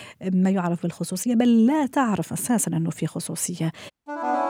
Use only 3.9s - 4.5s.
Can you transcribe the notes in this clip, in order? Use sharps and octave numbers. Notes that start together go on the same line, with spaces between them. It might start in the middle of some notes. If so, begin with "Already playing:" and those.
D4
E4
B3 D4
C#4 E4